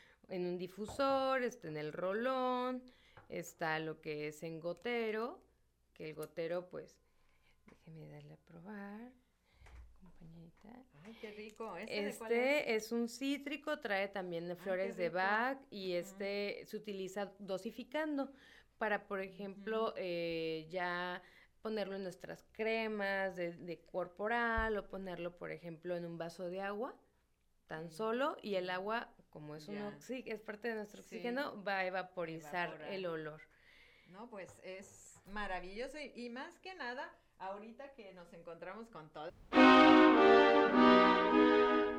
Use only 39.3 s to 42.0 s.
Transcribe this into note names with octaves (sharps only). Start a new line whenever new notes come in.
C4 D#4 F#4
A#3 D4 G4
F#3 B3 D#4 G4
B3 D#4 G#4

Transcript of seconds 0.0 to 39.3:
en un difusor, está en el rolón, está lo que es en gotero, que el gotero, pues, déjeme darle a probar, compañerita. Ay, qué rico. ¿Este, de cuál Este es un cítrico, trae también flores de. Bach y este se utiliza dosificando para, por ejemplo, eh, ya ponerlo en nuestras cremas de, de corporal o ponerlo, por ejemplo, en un vaso de agua tan solo y el agua, como es un es parte de nuestro Sí. oxígeno, va a evaporizar Evaporar. el olor. No, pues es maravilloso y, y más que nada, ahorita que nos encontramos con todo